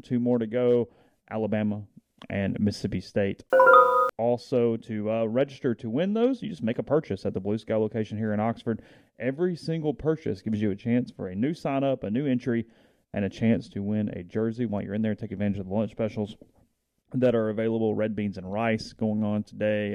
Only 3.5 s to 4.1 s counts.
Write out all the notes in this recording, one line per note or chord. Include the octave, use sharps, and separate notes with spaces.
C5
B5
B4
D#6